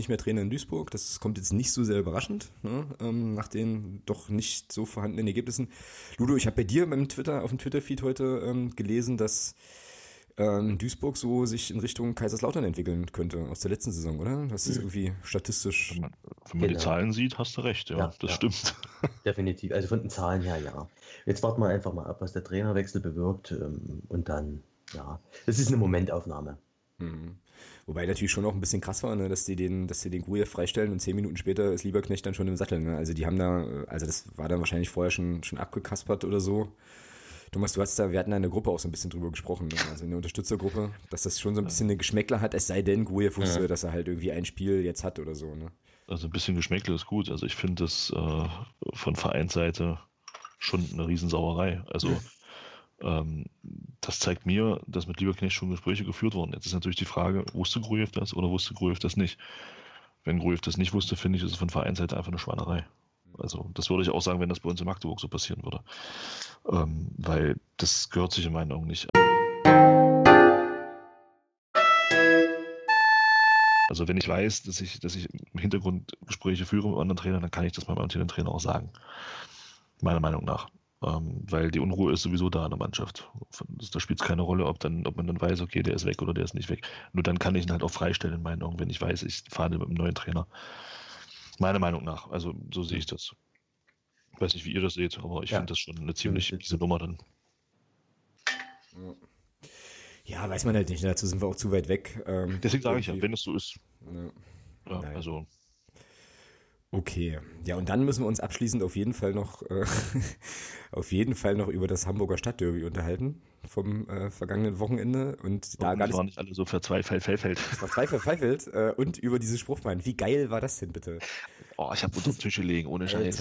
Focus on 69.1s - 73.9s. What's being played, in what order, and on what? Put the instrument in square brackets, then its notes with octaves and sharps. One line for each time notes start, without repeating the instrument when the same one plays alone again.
[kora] A#4
D#3 C4
D4 F4 G4 G#4
[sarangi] E5 [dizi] E6
[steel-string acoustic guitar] E3 [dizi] G#6
[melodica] A5